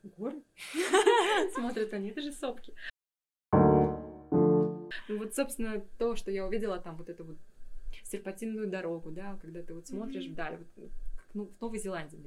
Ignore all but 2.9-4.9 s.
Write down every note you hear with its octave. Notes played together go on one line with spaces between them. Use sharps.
D2 D3 F#3 A#3 D#4
D3 F3 A3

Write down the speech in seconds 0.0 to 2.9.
Горы? Смотрят они, это же сопки.